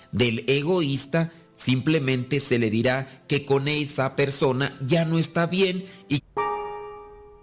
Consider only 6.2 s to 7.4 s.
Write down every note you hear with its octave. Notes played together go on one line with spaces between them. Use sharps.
G#4 A#5 D6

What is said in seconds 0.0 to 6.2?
del egoísta, simplemente se le dirá que con esa persona ya no está bien y